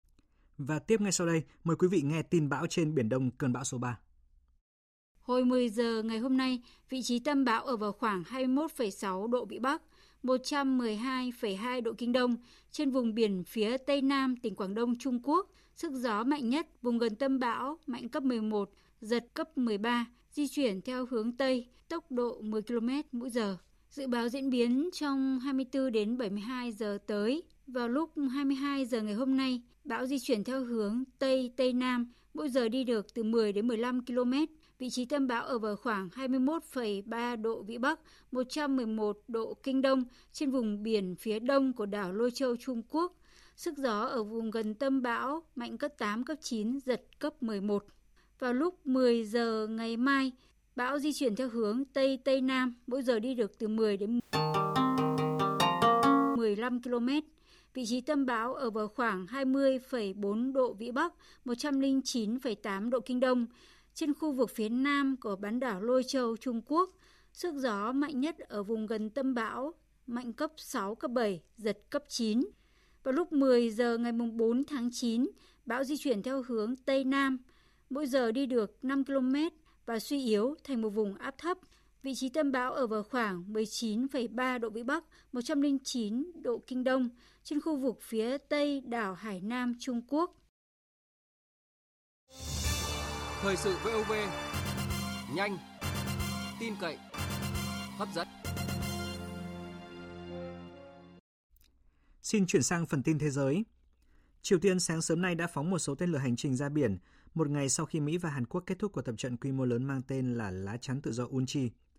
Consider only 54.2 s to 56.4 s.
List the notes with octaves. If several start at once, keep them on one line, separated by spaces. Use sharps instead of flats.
D#3 A5
G3
C4
D#3
D#3
G3
F3 A#5
A#3
C#4